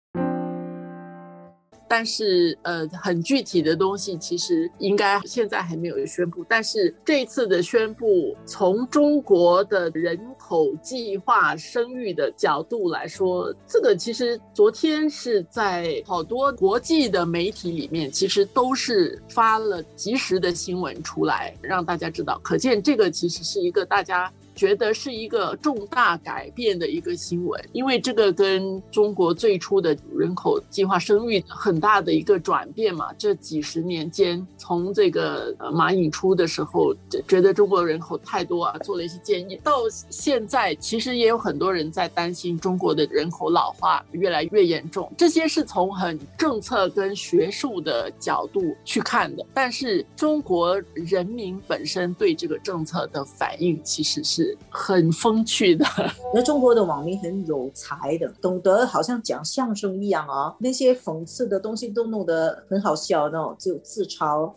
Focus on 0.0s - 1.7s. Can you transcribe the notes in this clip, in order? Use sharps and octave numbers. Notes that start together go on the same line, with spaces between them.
F3 C4 D4